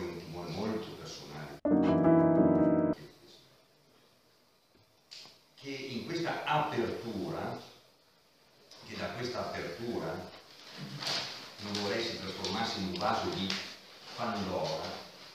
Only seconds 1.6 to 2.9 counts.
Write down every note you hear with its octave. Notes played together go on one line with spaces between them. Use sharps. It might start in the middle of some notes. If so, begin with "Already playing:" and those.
D4
F#2 D3 F#3 A#3 D#4
E3 E4
E3 E4
D#4
F#2 D3 F#3 A#3 D#4
D#4